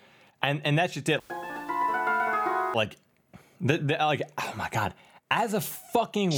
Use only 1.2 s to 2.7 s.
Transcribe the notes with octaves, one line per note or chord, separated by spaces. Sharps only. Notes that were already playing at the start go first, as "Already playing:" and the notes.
F3 G#5
A5
D4
A5
F4 B5
B5
A3
F#5
A3 F5
F#5
A3
G#4
F4 F#4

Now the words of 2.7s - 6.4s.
Like, the, the like oh my god, as a fucking woman.